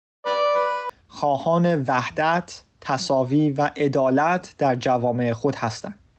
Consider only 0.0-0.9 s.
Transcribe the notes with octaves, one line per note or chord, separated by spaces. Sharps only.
B4 D5
B4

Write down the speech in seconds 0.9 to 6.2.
خواهان وحدت، تصاوی و عدالت در جوامع خود هستند.